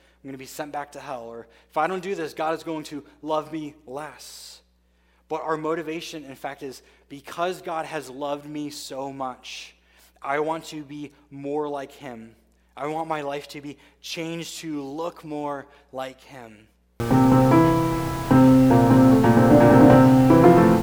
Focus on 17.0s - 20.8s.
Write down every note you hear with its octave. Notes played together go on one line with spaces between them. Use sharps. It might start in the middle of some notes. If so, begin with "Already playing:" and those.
Already playing: A#2
C3 C4
C3 C4
E3 E4
C3 C4
A#2 A#3
C3 C4
A3
A#2 A#3
C3 C4
D3 D4
A#2 A#3
C3 C4
D3 D4
C3 C4
E3 E4
F3 F4
A3 A4